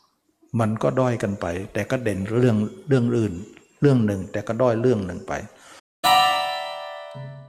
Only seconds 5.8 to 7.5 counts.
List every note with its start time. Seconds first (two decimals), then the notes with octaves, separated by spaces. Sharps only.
6.04 D5 E5 F#5 G5 A#5 B5